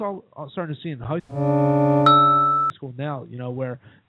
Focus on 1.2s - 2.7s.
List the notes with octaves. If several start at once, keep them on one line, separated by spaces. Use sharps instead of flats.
C#3 D4
E6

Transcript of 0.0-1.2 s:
all, all starting to see in high